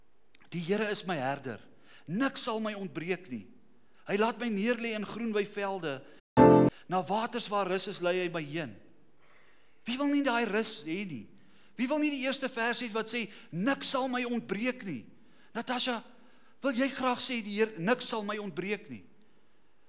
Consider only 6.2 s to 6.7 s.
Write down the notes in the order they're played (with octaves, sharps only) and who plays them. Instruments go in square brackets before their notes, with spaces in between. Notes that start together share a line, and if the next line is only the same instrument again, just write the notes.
[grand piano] C3 F3 A3 D4 A5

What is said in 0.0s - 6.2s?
Die Here is my herder. Niks sal my ontbreek nie. Hy laat my neerlê in groen weivelde,